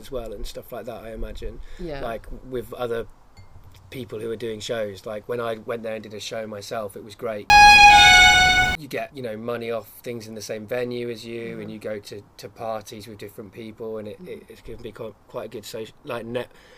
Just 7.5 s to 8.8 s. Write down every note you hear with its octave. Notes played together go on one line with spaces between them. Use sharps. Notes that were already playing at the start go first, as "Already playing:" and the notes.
Already playing: G#5
F#5